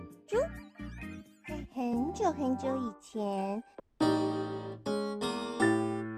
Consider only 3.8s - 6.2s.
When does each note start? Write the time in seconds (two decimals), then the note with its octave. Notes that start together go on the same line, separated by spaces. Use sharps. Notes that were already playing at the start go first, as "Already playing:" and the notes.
4.01 A1 G3 D#4 G5
4.86 G#3 C#4
5.21 E2 A#3 D#6
5.60 A2 G4 A6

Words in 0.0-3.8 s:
猪。在很久很久以前，